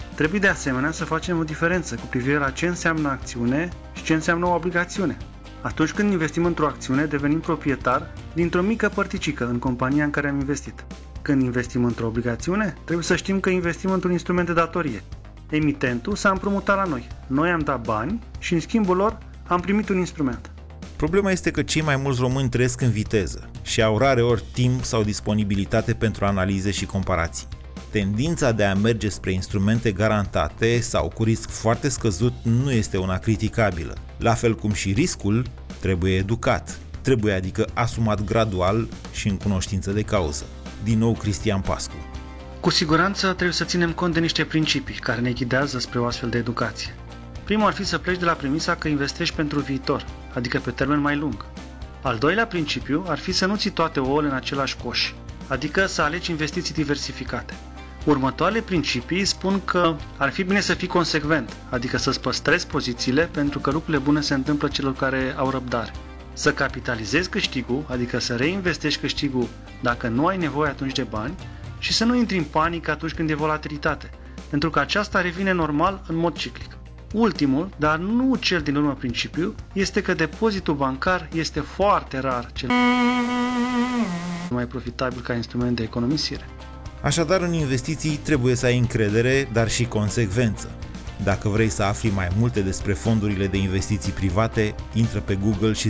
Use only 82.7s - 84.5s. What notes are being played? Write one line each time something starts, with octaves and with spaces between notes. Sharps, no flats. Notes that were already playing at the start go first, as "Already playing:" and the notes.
Already playing: B3
B3
F3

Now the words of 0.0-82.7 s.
Trebuie de asemenea să facem o diferență cu privire la ce înseamnă acțiune și ce înseamnă o obligațiune. Atunci când investim într-o acțiune, devenim proprietar dintr-o mică părticică în compania în care am investit. Când investim într-o obligațiune, trebuie să știm că investim într-un instrument de datorie. Emitentul s-a împrumutat la noi. Noi am dat bani și în schimbul lor am primit un instrument. Problema este că cei mai mulți români trăiesc în viteză și au rare ori timp sau disponibilitate pentru analize și comparații. Tendința de a merge spre instrumente garantate sau cu risc foarte scăzut nu este una criticabilă. La fel cum și riscul trebuie educat, trebuie adică asumat gradual și în cunoștință de cauză. Din nou Cristian Pascu. Cu siguranță trebuie să ținem cont de niște principii care ne ghidează spre o astfel de educație. Primul ar fi să pleci de la premisa că investești pentru viitor, adică pe termen mai lung. Al doilea principiu ar fi să nu ții toate ouăle în același coș, adică să alegi investiții diversificate. Următoarele principii spun că ar fi bine să fii consecvent, adică să-ți păstrezi pozițiile pentru că lucrurile bune se întâmplă celor care au răbdare. Să capitalizezi câștigul, adică să reinvestești câștigul dacă nu ai nevoie atunci de bani și să nu intri în panică atunci când e volatilitate, pentru că aceasta revine normal în mod ciclic. Ultimul, dar nu cel din urmă principiu, este că depozitul bancar este foarte rar cel